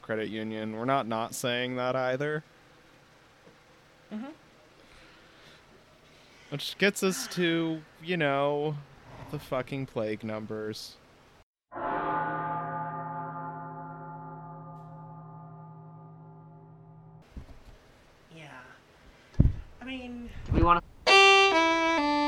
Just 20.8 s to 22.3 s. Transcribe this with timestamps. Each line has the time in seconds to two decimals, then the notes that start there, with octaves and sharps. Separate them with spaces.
21.07 G4
21.53 E4
21.97 D4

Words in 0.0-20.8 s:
credit union. We're not not saying that either. Mhm. Which gets us to, you know, the fucking plague numbers. yeah i mean Do we want